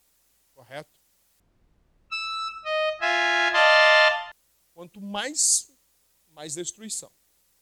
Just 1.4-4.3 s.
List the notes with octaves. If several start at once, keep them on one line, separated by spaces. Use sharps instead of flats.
E6
D#5
F4 E5 G#5
D5 D#5 F5 A5 C6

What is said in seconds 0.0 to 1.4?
Correto?